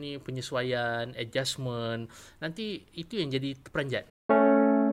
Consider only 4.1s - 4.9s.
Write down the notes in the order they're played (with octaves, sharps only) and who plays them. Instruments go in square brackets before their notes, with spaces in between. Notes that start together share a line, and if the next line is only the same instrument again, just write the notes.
[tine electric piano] A3 C#4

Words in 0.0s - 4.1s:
ni penyesuaian, adjustment, nanti itu yang jadi terperanjat.